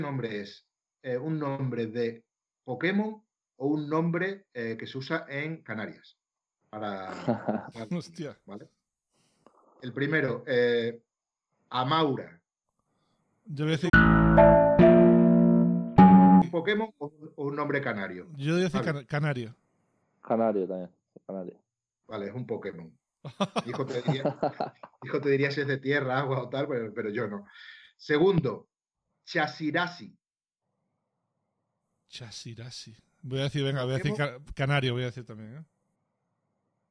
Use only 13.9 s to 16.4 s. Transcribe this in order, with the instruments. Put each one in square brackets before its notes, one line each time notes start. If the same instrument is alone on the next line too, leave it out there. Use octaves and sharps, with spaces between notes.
[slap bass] A1 [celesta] F#6
[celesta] D5 E5 A5
[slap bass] F3 A#3 [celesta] F4 E5
[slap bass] F#3 G3 C#4 [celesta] G#5